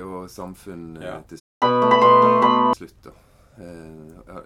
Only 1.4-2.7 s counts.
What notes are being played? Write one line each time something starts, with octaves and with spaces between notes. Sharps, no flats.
B2 B5
A3
B5
B2 C6
A3
B2 B5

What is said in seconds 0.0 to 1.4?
og samfunn eh, Ja. til